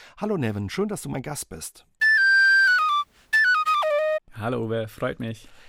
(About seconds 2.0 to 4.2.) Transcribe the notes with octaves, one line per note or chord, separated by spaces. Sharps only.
A6
G6
F#6
D#6
D6
A6
F#6
D#6
D#6
D6
D#5
D5
D#5